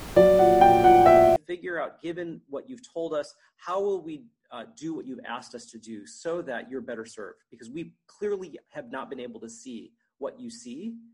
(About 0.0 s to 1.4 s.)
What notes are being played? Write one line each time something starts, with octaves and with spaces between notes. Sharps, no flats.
F#3 D5
A#2 F#5
A#2 G5
A#2 F#5
A#2 E5